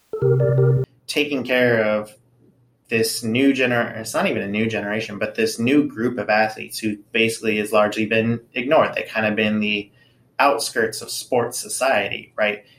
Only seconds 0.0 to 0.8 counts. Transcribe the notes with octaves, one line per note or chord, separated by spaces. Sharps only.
A4
C3 G4 A#4
A#4 D5
C3
G4 A#4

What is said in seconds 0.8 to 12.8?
taking care of this new generation, it's not even a new generation, but this new group of athletes who basically has largely been ignored. They kind of been the outskirts of sports society, right?